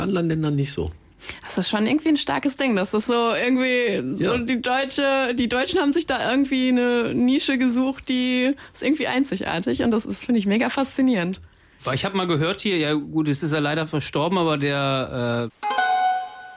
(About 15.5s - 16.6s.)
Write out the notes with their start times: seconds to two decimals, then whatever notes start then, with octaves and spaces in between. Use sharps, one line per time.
15.63 G#4
15.70 C5
15.78 F#5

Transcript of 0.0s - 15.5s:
anderen Ländern nicht so. Das ist schon irgendwie ein starkes Ding. Das ist so irgendwie, so Ja. die Deutsche, die Deutschen haben sich da irgendwie eine Nische gesucht, die ist irgendwie einzigartig und das ist, finde ich, mega faszinierend. Weil ich habe mal gehört hier, ja gut, es ist ja leider verstorben, aber der